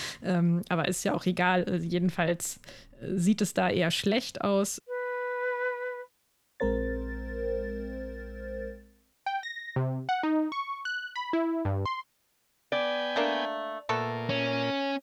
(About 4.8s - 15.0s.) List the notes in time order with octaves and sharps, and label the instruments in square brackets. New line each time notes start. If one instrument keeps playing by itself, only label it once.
[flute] B4
[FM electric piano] A#1 G#3 C4 A#4 C5 A6
[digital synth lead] G5
A#6
C3
F#5
D#4
C#6
F#6
B5
E4
G2
C6
[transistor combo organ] B3 G5 G#5 [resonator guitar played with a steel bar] D5
[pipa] A3 A#3 D4
[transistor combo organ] A#2 [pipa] A3 B3 A4
[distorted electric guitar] C#4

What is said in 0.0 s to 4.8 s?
Ähm, aber ist ja auch egal. Also jedenfalls äh, sieht es da eher schlecht aus.